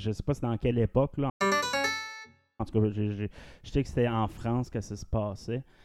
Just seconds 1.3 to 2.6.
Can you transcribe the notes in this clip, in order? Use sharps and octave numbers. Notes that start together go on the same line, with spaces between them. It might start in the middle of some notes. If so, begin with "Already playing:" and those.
G3
D4
B4
C#4
A4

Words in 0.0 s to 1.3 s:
Je sais pas c'est dans quelle époque, là.